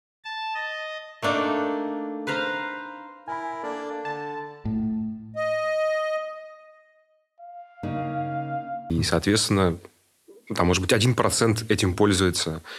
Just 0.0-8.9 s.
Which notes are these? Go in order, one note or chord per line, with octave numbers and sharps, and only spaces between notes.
A5
D#5
A3 A#3 D4 D#4
B4 C5 F5 A#5
E4 A#4 G#5 B5
A#3 D4 A4 D5
D3 A5
A2
D#5
F5
C#3 A#3 D#4